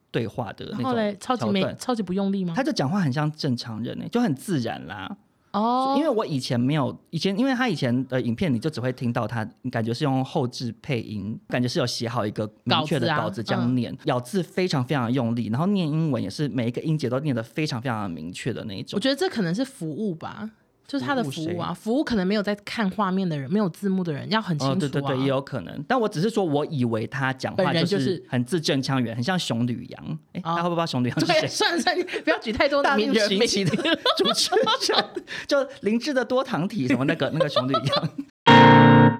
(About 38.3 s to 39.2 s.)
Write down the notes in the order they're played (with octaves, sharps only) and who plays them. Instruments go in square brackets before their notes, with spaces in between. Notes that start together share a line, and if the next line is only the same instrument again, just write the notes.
[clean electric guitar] A#2 D3 C4 A#4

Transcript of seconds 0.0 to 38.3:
对话的那种超级没超级不用力吗？他就讲话很像正常人呢，就很自然啦。哦，因为我以前没有以前，因为他以前的影片，你就只会听到他感觉是用后置配音，感觉是有写好一个明确的稿子这样念，咬字非常非常用力，然后念英文也是每一个音节都念得非常非常的明确的那一种。我觉得这可能是服务吧。就是他的服务啊，服务可能没有在看画面的人，没有字幕的人要很清楚啊。哦，对对对，也有可能。但我只是说，我以为他讲话就是很字正腔圆，很像熊旅阳。哎，他会不会把熊旅阳是谁？算了算了，不要举太多 名人名气的主持人，就林志的多糖体什么那个 那个熊旅阳，